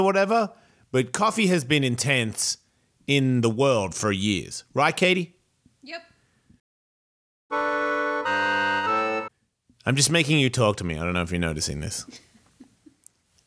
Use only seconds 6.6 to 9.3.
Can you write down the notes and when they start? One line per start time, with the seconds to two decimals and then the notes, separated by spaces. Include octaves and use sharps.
7.51 D4 A4 B4 C#6
8.25 G2 C5 A#5 D#6 F#6
8.86 A2 A4 E6